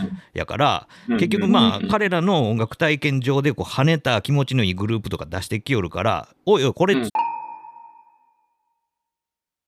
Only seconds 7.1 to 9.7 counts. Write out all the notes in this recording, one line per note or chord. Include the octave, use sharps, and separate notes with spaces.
A5 A#5